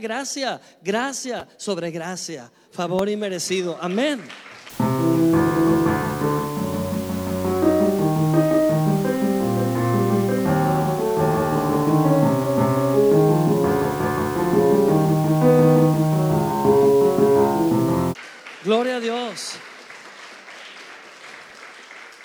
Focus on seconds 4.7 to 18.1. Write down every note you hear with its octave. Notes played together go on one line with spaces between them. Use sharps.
C3
E3
E3
D2
E3
D2
D2
D2
D3
D3
F#2
F#2
F#2
F#2
F#2
F#3
D#4
G3
D#3
D#3
D#4
D#4
D#3
G3
C4
G3
A#2
C4
A#2
G3
G3
C4
D#2
F#3
F#3
A3
D#2
D#2
D3
D3
D#3
C#4
C3
C#4
C3
C#4
G#3
D#3
F3
C#3
D2
D2
D2
D2
F3
C#3
G3
D#3
D#3
D#3
B3
D#3
D#3
D#3
F#3
C#2
C#2
C#3
C#3
F#3
C#3
C#2
E3
C3
F2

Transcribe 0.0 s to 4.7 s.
gracia. Gracia sobre gracia. Favor y merecido. Amén.